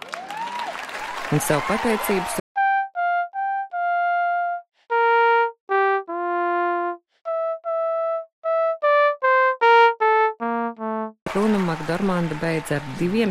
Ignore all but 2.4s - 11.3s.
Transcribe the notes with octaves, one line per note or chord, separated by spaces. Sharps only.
G5
F5
G5
F5
A#4
G4
F4
E5
E5
E5
D5
C5
A#4
A4
A#3
A3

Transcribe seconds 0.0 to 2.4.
Un savu pateicības